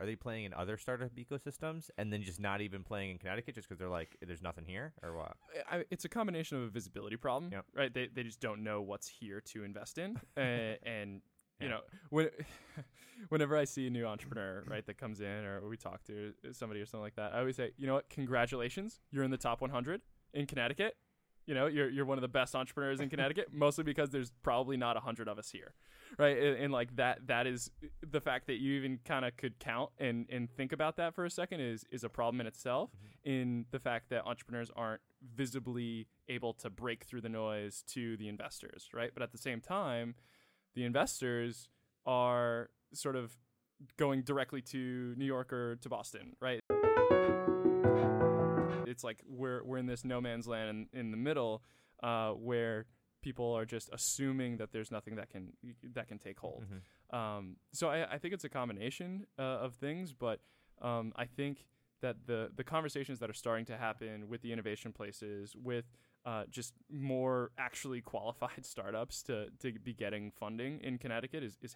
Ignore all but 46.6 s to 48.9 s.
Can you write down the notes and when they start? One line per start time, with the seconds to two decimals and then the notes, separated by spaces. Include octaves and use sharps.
46.70 G#4
46.83 A4
46.97 B4
47.10 F#3 C#5
47.28 F#3
47.47 F#3
47.65 F#3
47.84 A2 B4
48.02 A2
48.20 E3 B4
48.39 E3
48.57 F#3 F#4